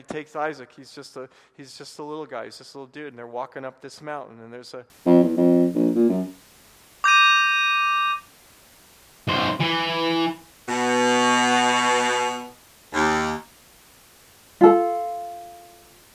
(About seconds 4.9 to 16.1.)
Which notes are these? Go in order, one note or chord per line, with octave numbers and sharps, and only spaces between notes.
F2
E2
F2
A#1
A#2
F#2
D6 G6 A#6 D#7
B1 C5
E3
B2
D#2
F4 A4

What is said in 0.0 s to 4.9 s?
takes Isaac. He's just a, he's just a little guy. He's just a little dude. And they're walking up this mountain and there's an